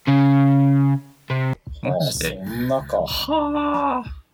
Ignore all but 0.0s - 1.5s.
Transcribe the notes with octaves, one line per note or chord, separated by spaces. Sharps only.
C#3
C3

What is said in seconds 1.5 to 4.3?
マあジで。そんなか。はあ。